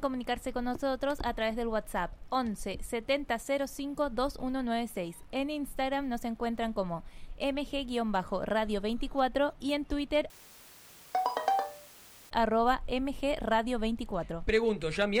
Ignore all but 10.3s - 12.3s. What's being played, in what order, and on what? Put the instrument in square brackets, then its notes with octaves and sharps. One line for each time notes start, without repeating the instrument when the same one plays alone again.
[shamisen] F#5
B5
D#5
G5
D5